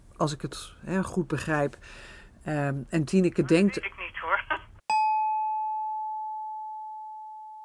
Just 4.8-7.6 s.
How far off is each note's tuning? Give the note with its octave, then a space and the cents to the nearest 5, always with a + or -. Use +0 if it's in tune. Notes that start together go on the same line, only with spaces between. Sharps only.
A5 -30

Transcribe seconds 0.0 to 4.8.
als ik het hè, goed begrijp. Um, en Tineke dat denkt. Weet ik niet hoor.